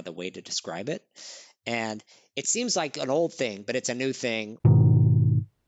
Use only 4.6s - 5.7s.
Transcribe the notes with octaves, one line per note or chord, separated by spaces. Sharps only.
G#2 B2 D#3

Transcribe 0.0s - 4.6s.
the way to describe it. And it seems like an old thing, but it's a new thing